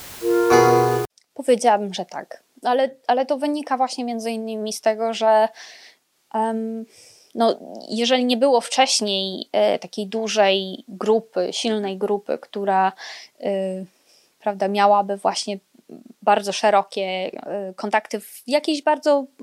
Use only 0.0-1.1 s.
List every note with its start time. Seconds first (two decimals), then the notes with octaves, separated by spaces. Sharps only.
0.22 F4 A#4
0.50 B2 B3 G#4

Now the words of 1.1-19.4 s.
Powiedziałabym, że tak. ale, ale to wynika właśnie między innymi z tego, że um, no, jeżeli nie było wcześniej e, takiej dużej grupy, silnej grupy, która e, prawda, miałaby właśnie bardzo szerokie e, kontakty w jakiejś bardzo